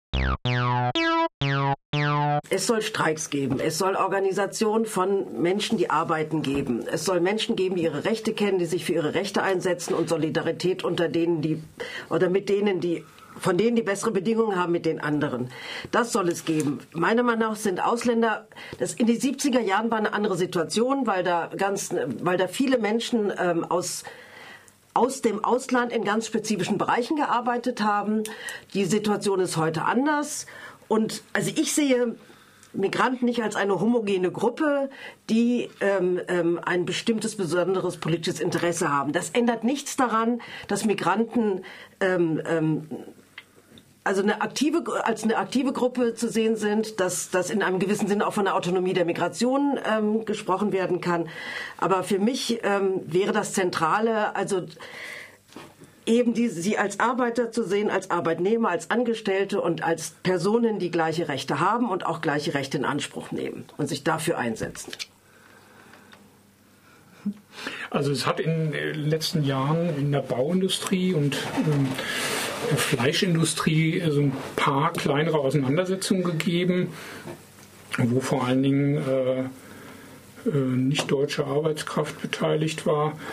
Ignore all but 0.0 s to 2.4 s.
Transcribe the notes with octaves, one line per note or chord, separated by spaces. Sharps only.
C2
B2
E4
C#3
D3